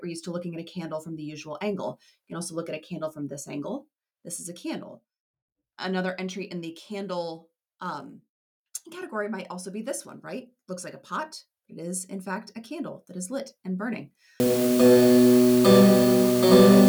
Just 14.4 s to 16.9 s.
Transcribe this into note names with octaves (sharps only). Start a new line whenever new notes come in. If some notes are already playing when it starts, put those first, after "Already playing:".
Already playing: B2
B2
B2 G3
F#3
B2 G3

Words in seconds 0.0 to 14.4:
We're used to looking at a candle from the usual angle. You can also look at a candle from this angle. This is a candle. Another entry in the candle um, category might also be this one, right? Looks like a pot. It is, in fact, a candle that is lit and burning.